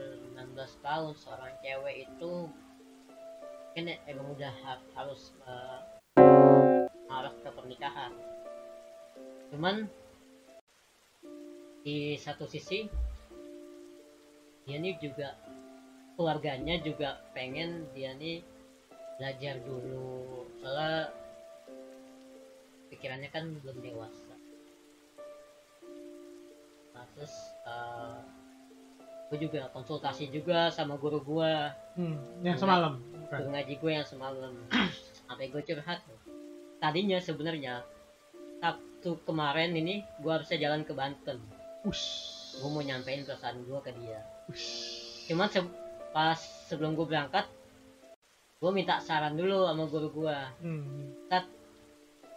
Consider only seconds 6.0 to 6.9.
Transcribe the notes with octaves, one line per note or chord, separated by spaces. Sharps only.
C#3 C4 F#4 D5 F#5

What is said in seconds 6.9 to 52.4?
arah ke pernikahan. Cuman di satu sisi dia nih juga keluarganya juga pengen dia nih belajar dulu. Soalnya pikirannya kan belum dewasa. Nah terus eh, gue juga konsultasi juga sama guru gue hmm, yang semalam. Guru ngaji gue yang semalam. Sampai gue curhat. Tadinya sebenarnya Sabtu kemarin ini gue harusnya jalan ke Banten. Ush, gue mau nyampein perasaan gue ke dia. Ush. cuman se- pas sebelum gue berangkat gue minta saran dulu sama guru gue. Hmm,